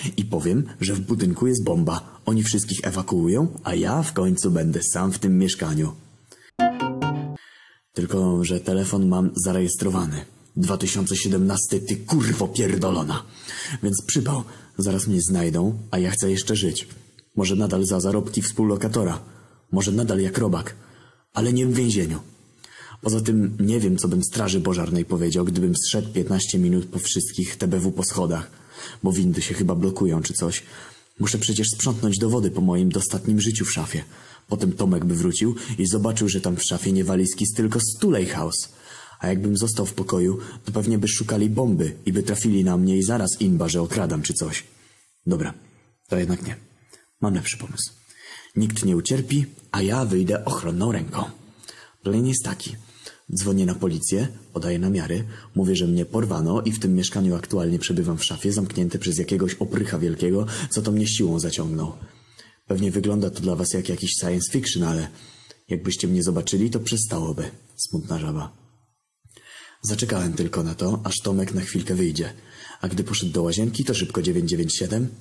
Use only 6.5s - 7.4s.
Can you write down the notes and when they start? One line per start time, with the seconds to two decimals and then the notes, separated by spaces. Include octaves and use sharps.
6.59 B3 F4
6.80 C3 A#4
7.01 D3 A#4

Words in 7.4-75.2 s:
Tylko, że telefon mam zarejestrowany. 2017, ty kurwo pierdolona. Więc przypał, zaraz mnie znajdą, a ja chcę jeszcze żyć. Może nadal za zarobki współlokatora. Może nadal jak robak. Ale nie w więzieniu. Poza tym nie wiem, co bym straży pożarnej powiedział, gdybym zszedł 15 minut po wszystkich TBW po schodach. Bo windy się chyba blokują czy coś. Muszę przecież sprzątnąć dowody po moim dostatnim życiu w szafie. Potem Tomek by wrócił i zobaczył, że tam w szafie nie walizki, tylko Stulej House. A jakbym został w pokoju, to pewnie by szukali bomby i by trafili na mnie i zaraz inba, że okradam czy coś. Dobra, to jednak nie. Mam lepszy pomysł. Nikt nie ucierpi, a ja wyjdę ochronną ręką. Plan jest taki. Dzwonię na policję, podaję namiary, mówię, że mnie porwano i w tym mieszkaniu aktualnie przebywam w szafie, zamknięte przez jakiegoś oprycha wielkiego, co to mnie siłą zaciągnął. Pewnie wygląda to dla was jak jakiś science fiction, ale jakbyście mnie zobaczyli, to przestałoby. Smutna żaba. Zaczekałem tylko na to, aż Tomek na chwilkę wyjdzie. A gdy poszedł do łazienki, to szybko 997.